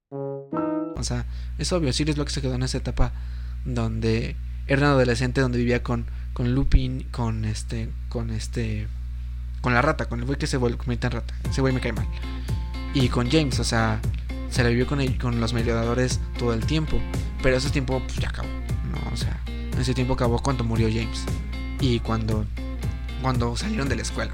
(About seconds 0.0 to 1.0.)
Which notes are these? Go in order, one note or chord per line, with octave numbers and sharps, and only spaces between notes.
C#3
E3 D#4 E6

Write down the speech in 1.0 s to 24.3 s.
O sea, es obvio, Sirius Black se quedó en esa etapa donde era un adolescente donde vivía con, con Lupin, con este, con este, con la rata, con el güey que se vuelve en rata. Ese güey me cae mal. Y con James, o sea, se la vivió con, el, con los mediadores todo el tiempo. Pero ese tiempo pues, ya acabó. No, o sea, ese tiempo acabó cuando murió James. Y cuando, cuando salieron de la escuela.